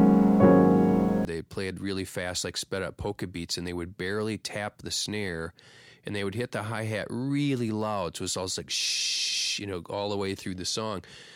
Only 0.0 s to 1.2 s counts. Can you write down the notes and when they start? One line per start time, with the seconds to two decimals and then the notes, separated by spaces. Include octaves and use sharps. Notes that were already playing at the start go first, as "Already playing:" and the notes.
Already playing: G#1 G#2 F#3 A#3 C#4
0.40 G#1 G#2 F#3 A#3 C#4 C#5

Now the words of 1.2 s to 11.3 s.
They played really fast, like sped up polka beats, and they would barely tap the snare and they would hit the hi hat really loud. So it was always like shh, you know, all the way through the song.